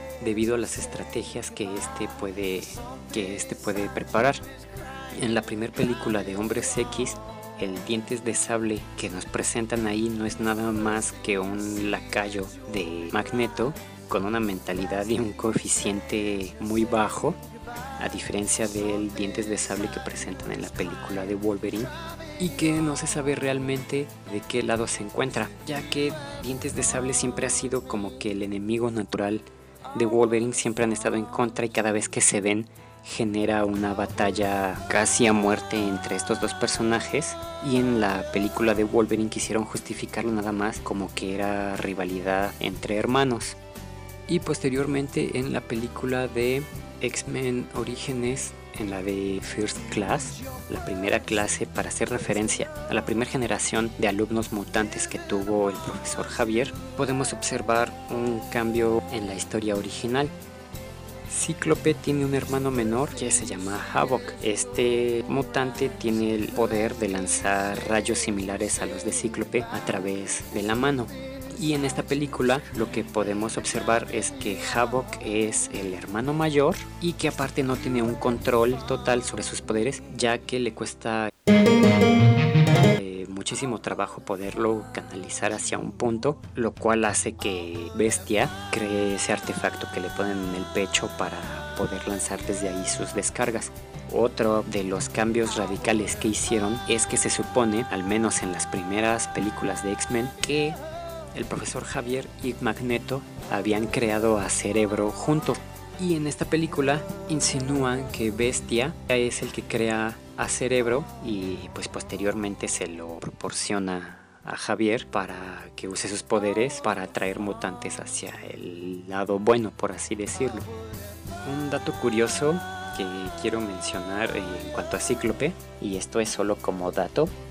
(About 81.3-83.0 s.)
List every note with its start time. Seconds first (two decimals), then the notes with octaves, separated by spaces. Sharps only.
81.47 G#2 G#3
81.66 A#3
81.83 G#2 G#3
82.01 A#3
82.20 A#2
82.37 D#3
82.55 D#3
82.67 D#3
82.73 C#3 F3
82.83 G#3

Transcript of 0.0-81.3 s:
debido a las estrategias que este puede, que este puede preparar. En la primera película de Hombres X, el dientes de sable que nos presentan ahí no es nada más que un lacayo de Magneto con una mentalidad y un coeficiente muy bajo, a diferencia del dientes de sable que presentan en la película de Wolverine y que no se sabe realmente de qué lado se encuentra, ya que Dientes de Sable siempre ha sido como que el enemigo natural de Wolverine, siempre han estado en contra y cada vez que se ven genera una batalla casi a muerte entre estos dos personajes y en la película de Wolverine quisieron justificarlo nada más como que era rivalidad entre hermanos. Y posteriormente en la película de X-Men Orígenes en la de First Class, la primera clase para hacer referencia a la primera generación de alumnos mutantes que tuvo el profesor Javier, podemos observar un cambio en la historia original. Cíclope tiene un hermano menor que se llama Havok. Este mutante tiene el poder de lanzar rayos similares a los de Cíclope a través de la mano. Y en esta película lo que podemos observar es que Havok es el hermano mayor y que aparte no tiene un control total sobre sus poderes, ya que le cuesta